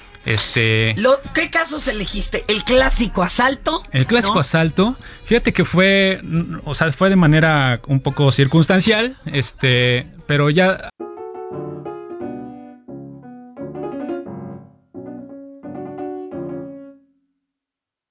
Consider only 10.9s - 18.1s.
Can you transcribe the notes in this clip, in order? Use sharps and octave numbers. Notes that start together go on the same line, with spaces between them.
F4 G#4
F#4 A4
F#4 A4
F#1 F2 D3 F3
F4 G#4
F4
C#2 B2 B3 D4
C#2 C#3 F3 C#4
B3
D2 D3 F3 C#4
D4 F#4
F4 G#4
C#4
B3 D4
C#4 F4
G#1 F#2 C#3 F3
B1 B2 C#4
B3 D4
C#4
C#4
G#1 F#2 C#3 B3 D4
D4 F#4
D4 F#4
D4 F#4
F1 F2 D3 F3 C#4
C#4